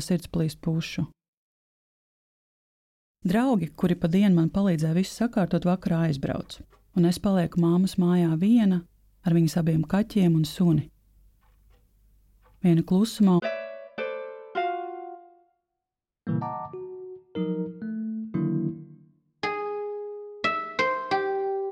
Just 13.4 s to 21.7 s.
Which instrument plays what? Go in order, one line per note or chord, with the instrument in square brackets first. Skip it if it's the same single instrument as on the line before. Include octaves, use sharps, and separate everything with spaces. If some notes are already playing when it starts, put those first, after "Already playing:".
[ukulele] B4 C#5 D5 E5
A4 B4 C5 D5
F4 F#4 F5
[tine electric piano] A#2 C#3 E3 G3 A#3
D#5 F#5 A5 A#5 D6
F#4
F3 F#3 D#4 A#4
A3
D3 D#3 F#3 A#3 D4 E4
[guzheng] G#4
E5
C5
G4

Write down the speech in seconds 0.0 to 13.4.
sirds plīst pušu. Draugi, kuri pa dienu man palīdzēja visu sakārtot, vakarā aizbrauc, un es palieku māmas mājā viena ar viņas abiem kaķiem un suni. Viena klusumā